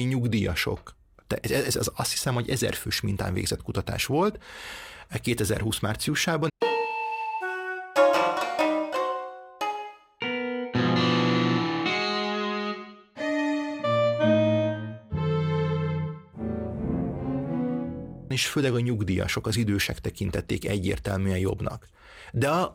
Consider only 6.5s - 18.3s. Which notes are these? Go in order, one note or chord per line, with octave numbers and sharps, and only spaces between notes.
A#4 A5
F#4
C#4 D#4 F4 C#5
D#3 F3 G3 F#4
A#3 F#4
G3 D#4
F#4 C5 F#5
G#4
B3 A#4
G#2 B2 F3
E3 D4
G#3 F#4
D4 D#5
A#2 D5
A2 D#4
F#2 D#3 F#3 A4 C5
E2 A2 F#3 G3
F#1 C2 F2 A#2 E3 A3
C#3 F#3 C4
E3 B3 C#4
F1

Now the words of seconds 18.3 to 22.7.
és főleg a nyugdíjasok, az idősek tekintették egyértelműen jobbnak. De a,